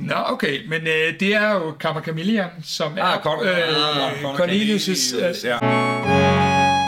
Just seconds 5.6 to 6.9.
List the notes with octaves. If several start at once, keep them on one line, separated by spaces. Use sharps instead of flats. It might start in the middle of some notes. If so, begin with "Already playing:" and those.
Already playing: B2 A3 C#4
C#6
F#2 C#3 G#3 C#4 G#5
G#5